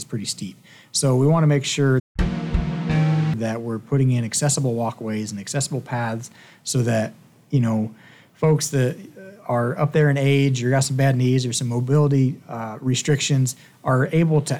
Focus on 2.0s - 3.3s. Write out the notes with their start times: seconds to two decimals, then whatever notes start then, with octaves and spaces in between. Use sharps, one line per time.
2.19 D#2 D3 E3 F#3 A#3
2.54 E3
2.89 A2 D#3 E3 A3 C#4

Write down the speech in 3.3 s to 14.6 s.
that we're putting in accessible walkways and accessible paths, so that you know folks that are up there in age or got some bad knees or some mobility uh, restrictions are able to